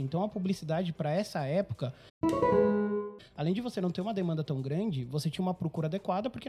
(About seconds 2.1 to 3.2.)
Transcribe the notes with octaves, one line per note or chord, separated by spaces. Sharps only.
E4
C#5
B4
G#3